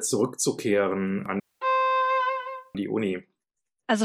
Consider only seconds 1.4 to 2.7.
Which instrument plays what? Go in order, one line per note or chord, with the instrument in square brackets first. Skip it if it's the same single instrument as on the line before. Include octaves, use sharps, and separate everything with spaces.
[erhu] C5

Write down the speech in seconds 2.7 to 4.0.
die Uni? Also